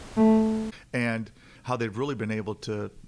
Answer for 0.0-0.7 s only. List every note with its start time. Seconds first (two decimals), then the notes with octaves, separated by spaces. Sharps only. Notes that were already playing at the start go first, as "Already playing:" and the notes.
0.17 A3